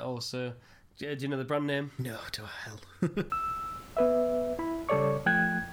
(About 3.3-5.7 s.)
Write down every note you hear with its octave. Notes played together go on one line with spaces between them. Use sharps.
E6
B3 B4 E5
E4 B5
C#3 G3 A4 C#5 D5 C#6
F3 A3 G5 F#6 G#6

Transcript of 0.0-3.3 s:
Also, do do you know the brand name? no, to hell.